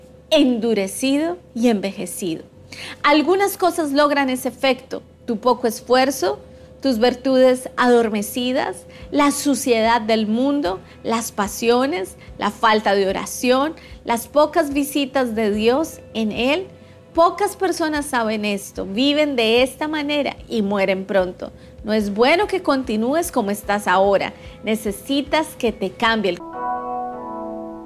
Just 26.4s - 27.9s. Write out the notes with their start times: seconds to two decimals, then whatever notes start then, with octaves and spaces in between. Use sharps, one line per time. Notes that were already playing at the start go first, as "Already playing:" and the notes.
Already playing: D3 A3 E4
26.53 B2 F#3 B3 F#4
27.12 A2 E3 A3 A4